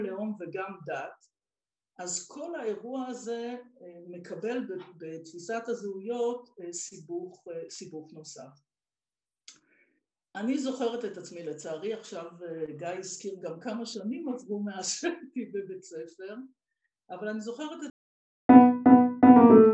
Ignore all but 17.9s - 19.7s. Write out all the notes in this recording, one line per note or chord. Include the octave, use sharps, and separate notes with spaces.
B3
B3
B3
A#3
A3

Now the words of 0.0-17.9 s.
לאום וגם דת אז כל האירוע הזה אה, מקבל בתפיסת הזהויות אה, סיבוך, אה, סיבוך נוסף. אני זוכרת את עצמי, לצערי עכשיו גיא הזכיר גם כמה שנים עברו מאז שהייתי בבית ספר, אבל אני זוכרת